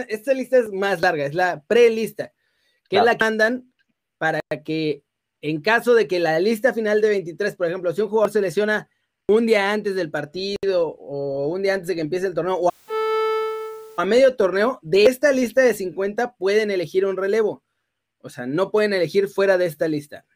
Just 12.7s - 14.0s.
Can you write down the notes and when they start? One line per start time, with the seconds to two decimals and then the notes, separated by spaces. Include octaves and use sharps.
12.89 A4